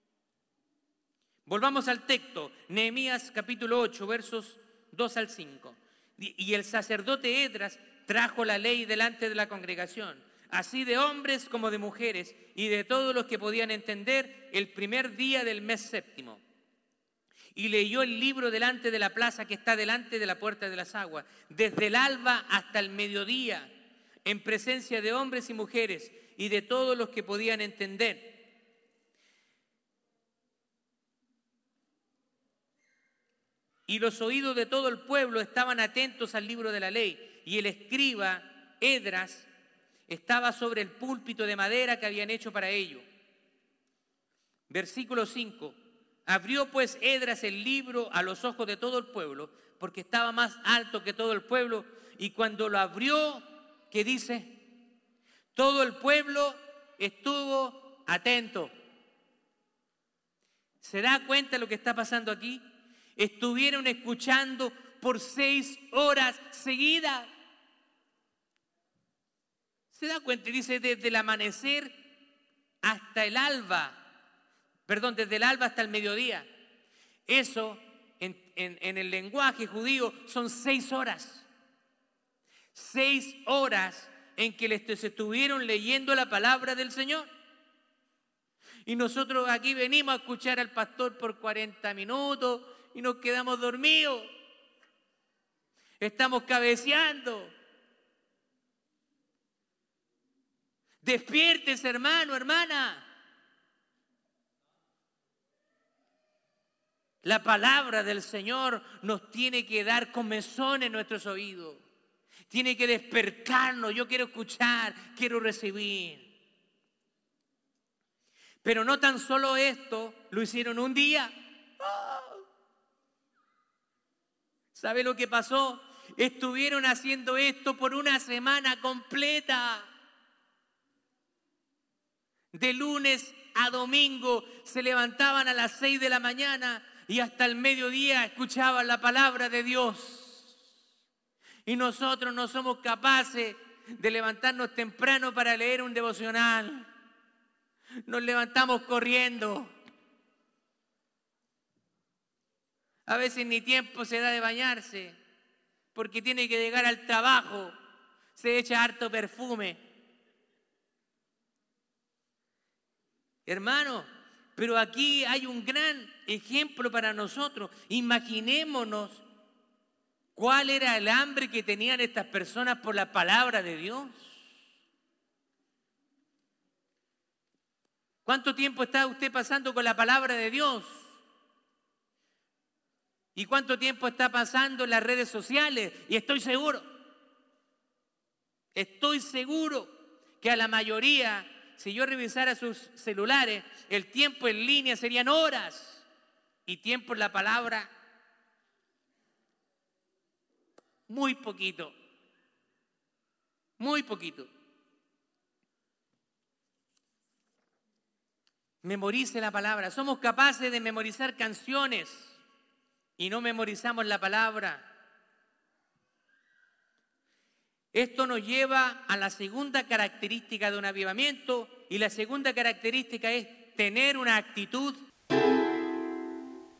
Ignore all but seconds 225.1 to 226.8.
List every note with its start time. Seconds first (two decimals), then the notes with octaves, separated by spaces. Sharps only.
225.30 C4 E4 F#4 G#4 A4